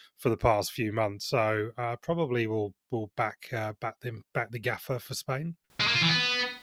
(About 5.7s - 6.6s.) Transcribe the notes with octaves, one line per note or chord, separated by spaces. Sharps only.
G#3
A#3
F4
E3
B3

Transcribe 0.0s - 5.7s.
for the past few months. So uh, probably will will back uh, back them back the gaffer for Spain.